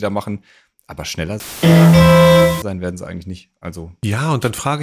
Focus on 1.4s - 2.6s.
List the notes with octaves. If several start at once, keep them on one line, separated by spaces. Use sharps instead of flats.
F2 E3
D#2 E4 C5